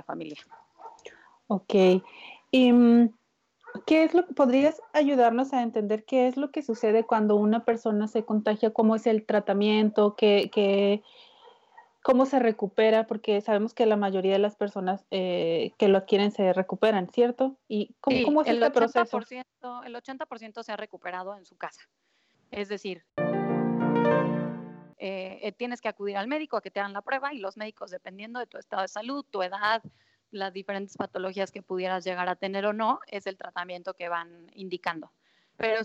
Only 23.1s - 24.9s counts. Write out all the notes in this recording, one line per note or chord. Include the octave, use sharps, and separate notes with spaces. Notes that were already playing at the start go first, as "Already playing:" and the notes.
D3 F3 A#3 D5
G4
D3 F3 A#3
D3 F3 A#3 A#4
A#4
D5
D3 F3 A#3 C5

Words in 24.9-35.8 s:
eh, eh, tienes que acudir al médico a que te hagan la prueba y los médicos, dependiendo de tu estado de salud, tu edad, las diferentes patologías que pudieras llegar a tener o no, es el tratamiento que van indicando. Pero